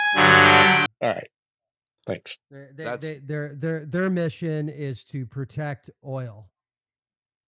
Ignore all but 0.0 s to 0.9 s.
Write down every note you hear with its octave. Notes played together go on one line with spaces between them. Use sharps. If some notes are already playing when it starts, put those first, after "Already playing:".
Already playing: G#5
G2 D3 F#3
G5